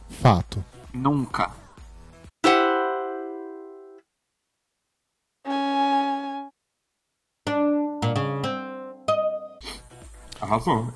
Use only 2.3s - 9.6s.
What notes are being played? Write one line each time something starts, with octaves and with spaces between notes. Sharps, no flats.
E4 G4 C5 F#5
C#4 G#5
D4
A#2
C#3
C4
D#5